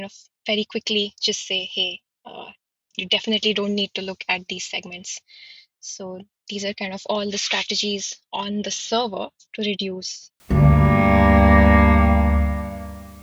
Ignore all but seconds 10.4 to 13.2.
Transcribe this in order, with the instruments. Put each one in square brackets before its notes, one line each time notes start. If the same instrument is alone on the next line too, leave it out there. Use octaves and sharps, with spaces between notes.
[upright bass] D2 [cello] G2 A#3